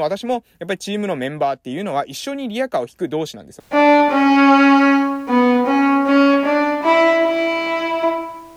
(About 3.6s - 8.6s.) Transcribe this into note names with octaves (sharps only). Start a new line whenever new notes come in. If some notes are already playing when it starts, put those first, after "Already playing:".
D4
C#4
B3
C#4
C#4
D4
E4
E4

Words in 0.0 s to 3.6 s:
私も、やっぱりチームのメンバーっていうのは、一緒にリアカーを引く同士なんです。